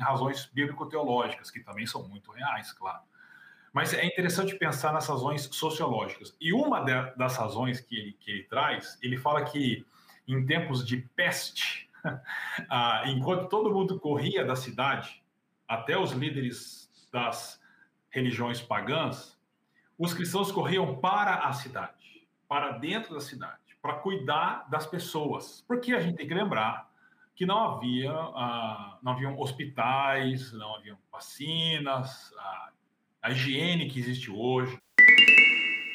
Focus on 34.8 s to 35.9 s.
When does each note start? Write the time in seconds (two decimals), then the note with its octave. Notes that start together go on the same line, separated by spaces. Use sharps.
34.99 B6
35.08 C#7
35.18 F7
35.28 E7
35.38 C#7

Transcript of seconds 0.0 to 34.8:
razões bíblico-teológicas, que também são muito reais, claro. Mas é interessante pensar nas razões sociológicas. E uma das razões que ele, que ele traz, ele fala que em tempos de peste, ah, enquanto todo mundo corria da cidade, até os líderes das religiões pagãs, os cristãos corriam para a cidade para dentro da cidade, para cuidar das pessoas. Porque a gente tem que lembrar que não havia, uh, não haviam hospitais, não haviam vacinas, a, a higiene que existe hoje.